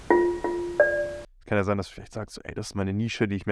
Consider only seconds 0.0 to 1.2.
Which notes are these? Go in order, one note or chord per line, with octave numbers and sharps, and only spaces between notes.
F4
F4
D5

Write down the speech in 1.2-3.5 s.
kann ja sein, dass du vielleicht sagst, ey, das ist meine Nische, die ich mir